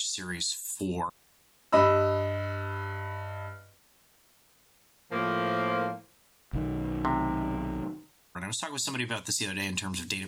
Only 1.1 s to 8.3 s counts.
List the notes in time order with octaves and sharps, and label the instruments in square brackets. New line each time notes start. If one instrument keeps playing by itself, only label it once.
[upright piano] G2 D#5 B5 E6
[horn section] A2 F3 A#3
[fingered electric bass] B1 D#3
[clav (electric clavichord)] C3